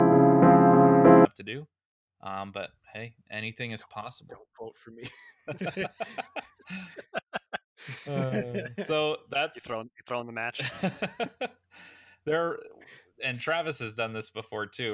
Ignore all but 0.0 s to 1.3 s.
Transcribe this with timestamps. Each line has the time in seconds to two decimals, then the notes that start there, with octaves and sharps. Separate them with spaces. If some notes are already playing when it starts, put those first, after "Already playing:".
Already playing: C#3 F3 G#3 C4 E4
0.12 C#3
0.42 F3 G#3 C4 E4
0.73 C#3
1.04 F3 G#3 C4 E4